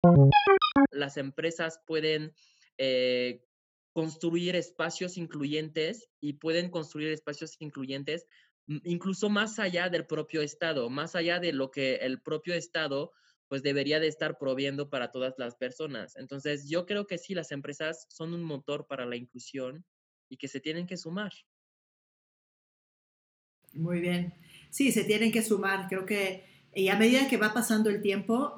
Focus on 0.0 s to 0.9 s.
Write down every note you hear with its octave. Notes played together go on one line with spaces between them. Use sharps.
F3
C#3
G#5
G4
D#6
C#4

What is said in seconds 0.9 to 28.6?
las empresas pueden eh, construir espacios incluyentes y pueden construir espacios incluyentes incluso más allá del propio Estado, más allá de lo que el propio Estado pues debería de estar proviendo para todas las personas. Entonces, yo creo que sí, las empresas son un motor para la inclusión y que se tienen que sumar. Muy bien. Sí, se tienen que sumar. Creo que y a medida que va pasando el tiempo,